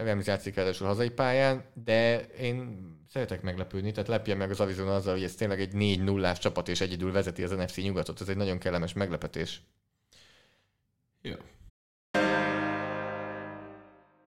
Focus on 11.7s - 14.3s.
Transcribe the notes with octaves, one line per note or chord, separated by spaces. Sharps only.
G#1 G3 D#4 C5 F5 G6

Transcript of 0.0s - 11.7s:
Rams játszik ráadásul hazai pályán, de én szeretek meglepődni, tehát lepje meg az Arizona azzal, hogy ez tényleg egy 4 0 ás csapat, és egyedül vezeti az NFC nyugatot. Ez egy nagyon kellemes meglepetés. Ja.